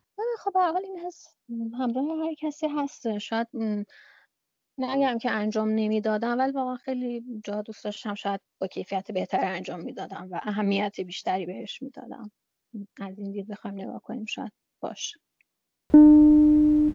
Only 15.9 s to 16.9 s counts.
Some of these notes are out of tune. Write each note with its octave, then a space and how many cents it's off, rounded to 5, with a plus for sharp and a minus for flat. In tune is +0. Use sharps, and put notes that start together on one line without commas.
D4 +45